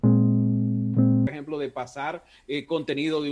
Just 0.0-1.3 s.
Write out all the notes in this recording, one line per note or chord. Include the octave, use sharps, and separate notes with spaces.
A#2 G#3 C4
A#2 G#3 C4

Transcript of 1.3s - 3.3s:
ejemplo, de pasar eh, contenido de